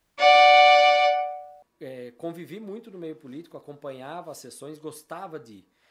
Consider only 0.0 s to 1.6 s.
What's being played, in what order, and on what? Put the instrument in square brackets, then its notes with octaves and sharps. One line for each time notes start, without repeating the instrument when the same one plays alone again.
[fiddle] D5 F#5